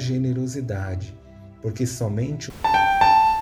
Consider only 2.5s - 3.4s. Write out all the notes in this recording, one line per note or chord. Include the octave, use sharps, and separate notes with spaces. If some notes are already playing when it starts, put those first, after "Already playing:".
A5
G5
A5